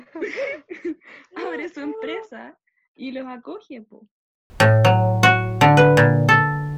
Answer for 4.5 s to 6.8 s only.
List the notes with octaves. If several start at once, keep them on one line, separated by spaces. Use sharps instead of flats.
A2
F#3
F#4
D3
B4
A#2
A4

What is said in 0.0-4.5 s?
abre su empresa y los acoge, po.